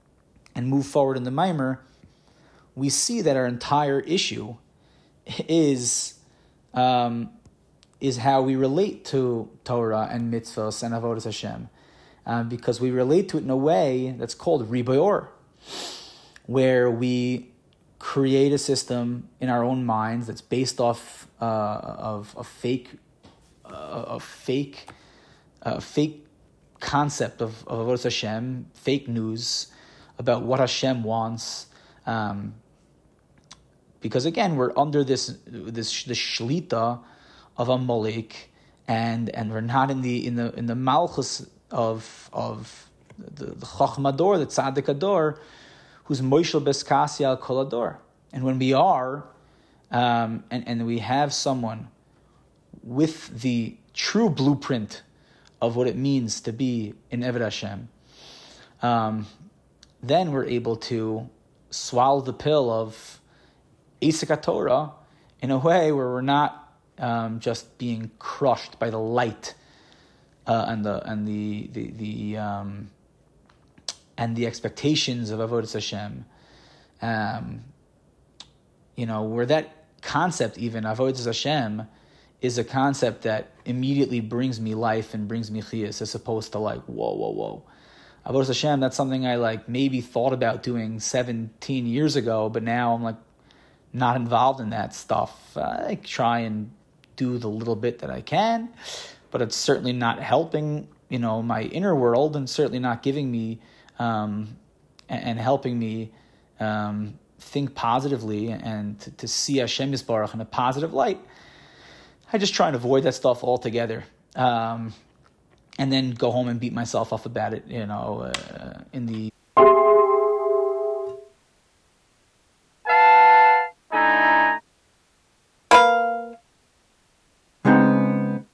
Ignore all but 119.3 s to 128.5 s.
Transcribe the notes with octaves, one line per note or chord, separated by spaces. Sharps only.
G4 G#4 E5 C6
B4 F5 F#5 A5
D3 A3 D#4 E4 G#5 A#5
A#3 B4 F5
C#3 G#3 B3 C4 D#4